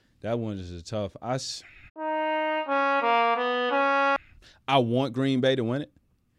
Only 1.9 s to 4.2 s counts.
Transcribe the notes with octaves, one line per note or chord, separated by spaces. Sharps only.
D#4
C#4
A#3
B3
C#4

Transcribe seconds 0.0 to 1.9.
That one is a tough. I,